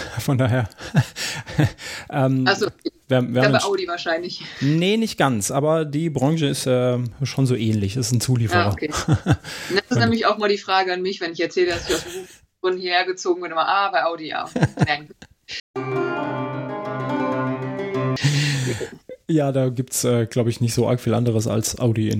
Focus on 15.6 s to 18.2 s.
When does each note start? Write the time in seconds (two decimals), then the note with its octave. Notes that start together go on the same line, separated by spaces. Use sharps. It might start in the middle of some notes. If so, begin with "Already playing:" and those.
15.76 C3 G4
15.91 D#3 F4
16.07 G#3
16.17 D4
16.23 C3
16.38 C3
16.53 D#3
16.69 G#3
16.85 C3
17.00 G3 C4
17.09 D4
17.16 G3 C4
17.32 C3
17.47 C3
17.62 G3
17.79 G3
17.94 C3